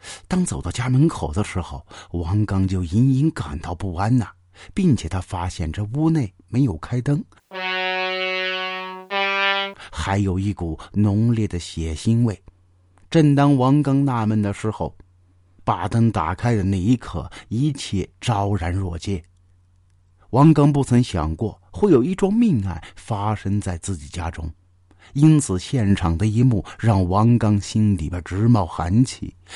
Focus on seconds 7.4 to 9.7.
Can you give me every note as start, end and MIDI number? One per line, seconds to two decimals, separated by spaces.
7.53 9.02 54
9.11 9.67 55